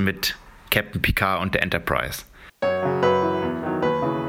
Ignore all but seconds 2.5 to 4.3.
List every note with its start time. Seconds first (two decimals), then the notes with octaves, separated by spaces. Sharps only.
2.62 F#2 C#5
2.82 C#3 F#3
3.03 F#2 B4
3.22 E3
3.42 E2
3.63 D#3 F#3
3.83 D#2 B4
4.02 C#3 E3